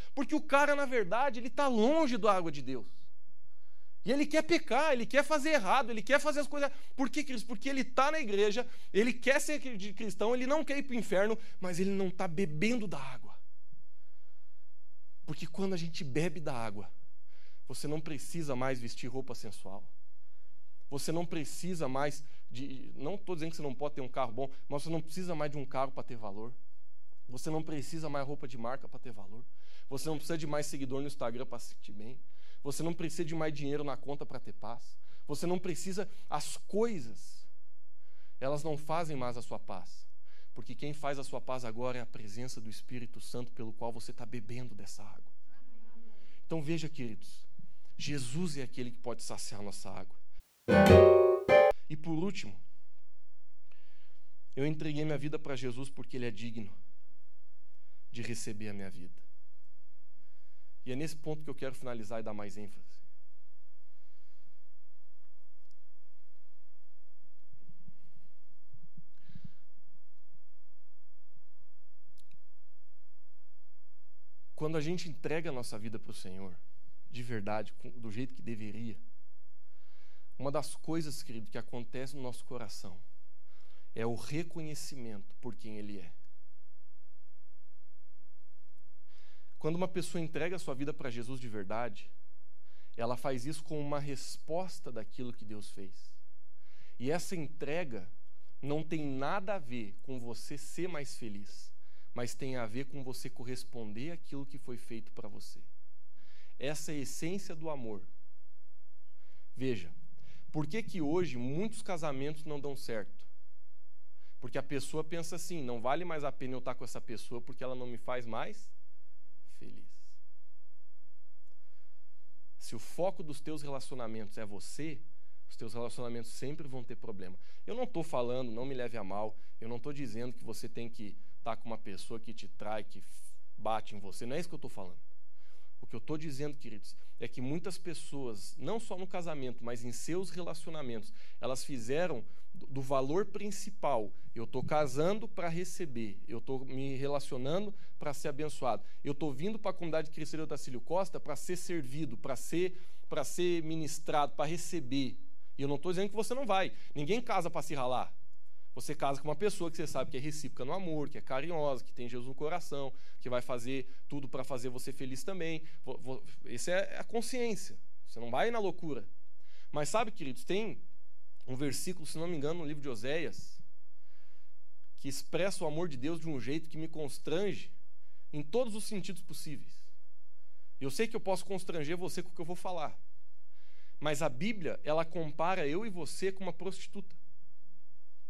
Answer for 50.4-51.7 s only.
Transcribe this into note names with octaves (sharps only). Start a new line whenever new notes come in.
E2 G3 A3 D#4 B4 C5
F#4 G4 A#4 C5 C#5 D#5
G#4 A4 C5 D5 G5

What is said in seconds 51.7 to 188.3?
E por último, eu entreguei minha vida para Jesus porque Ele é digno de receber a minha vida. E é nesse ponto que eu quero finalizar e dar mais ênfase. Quando a gente entrega a nossa vida para o Senhor, de verdade, do jeito que deveria, uma das coisas, querido, que acontece no nosso coração é o reconhecimento por quem Ele é. Quando uma pessoa entrega a sua vida para Jesus de verdade, ela faz isso com uma resposta daquilo que Deus fez. E essa entrega não tem nada a ver com você ser mais feliz, mas tem a ver com você corresponder àquilo que foi feito para você. Essa é a essência do amor. Veja, por que, que hoje muitos casamentos não dão certo? Porque a pessoa pensa assim: não vale mais a pena eu estar com essa pessoa porque ela não me faz mais feliz. Se o foco dos teus relacionamentos é você, os teus relacionamentos sempre vão ter problema. Eu não estou falando, não me leve a mal, eu não estou dizendo que você tem que estar tá com uma pessoa que te trai, que bate em você. Não é isso que eu estou falando. O que eu estou dizendo, queridos, é que muitas pessoas, não só no casamento, mas em seus relacionamentos, elas fizeram do valor principal. Eu estou casando para receber, eu estou me relacionando para ser abençoado. Eu estou vindo para a comunidade cristã do Tacílio Costa para ser servido, para ser, ser ministrado, para receber. E eu não estou dizendo que você não vai. Ninguém casa para se ralar. Você casa com uma pessoa que você sabe que é recíproca no amor, que é carinhosa, que tem Jesus no coração, que vai fazer tudo para fazer você feliz também. Essa é a consciência. Você não vai na loucura. Mas sabe, queridos, tem um versículo, se não me engano, no livro de Oséias, que expressa o amor de Deus de um jeito que me constrange em todos os sentidos possíveis. Eu sei que eu posso constranger você com o que eu vou falar. Mas a Bíblia, ela compara eu e você com uma prostituta